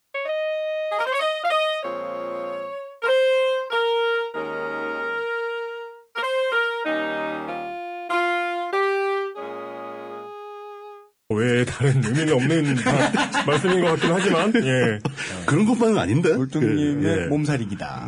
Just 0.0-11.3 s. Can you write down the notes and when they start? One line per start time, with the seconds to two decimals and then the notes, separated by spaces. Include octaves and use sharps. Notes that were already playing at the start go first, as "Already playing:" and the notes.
0.14 C#5
0.25 D#5
0.90 G#4
0.98 A#4
1.06 C5
1.12 C#5
1.20 D#5
1.44 F5
1.50 D#5
1.83 A#2 F3 G#3 C4 C#5
3.02 A#4
3.07 C5
3.70 A#4
4.34 D#2 D#3 G#3 C#4 A#4
6.15 A#4
6.22 C5
6.52 A#4
6.84 D#2 D#3 G3 C#4 D#4
7.47 F4
8.09 F4
8.72 G4
9.35 A#2 G#3 C#4 G#4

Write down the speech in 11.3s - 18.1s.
외에 다른 의미는 없는 마- 말씀인 것 같긴 하지만, 예. 그런 것만은 아닌데. 물뚱님의 예, 예. 몸살이기다.